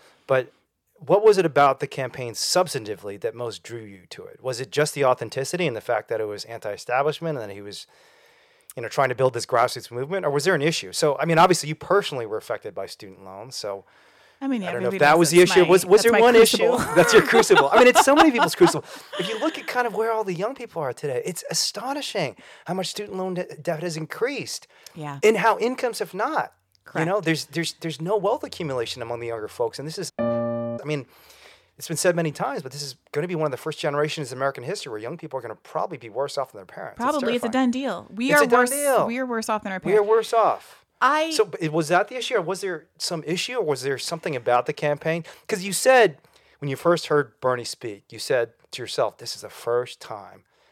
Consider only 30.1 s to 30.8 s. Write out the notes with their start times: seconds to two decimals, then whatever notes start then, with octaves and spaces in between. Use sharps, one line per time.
30.19 A#2 D5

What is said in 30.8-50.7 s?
I mean, it's been said many times, but this is going to be one of the first generations in American history where young people are going to probably be worse off than their parents. Probably it's a done deal. We It's are worse. deal. We are worse off than our parents. We are worse off. I So was that the issue, or was there some issue, or was there something about the campaign? Because you said when you first heard Bernie speak, you said to yourself, "This is the first time